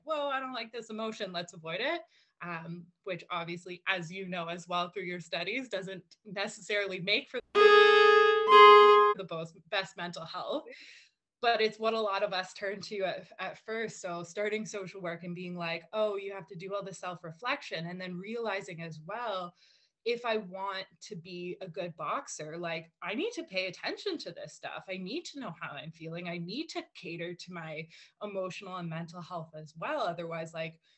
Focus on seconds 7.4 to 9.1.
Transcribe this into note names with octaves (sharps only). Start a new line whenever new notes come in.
G#4 A4
G#4 C6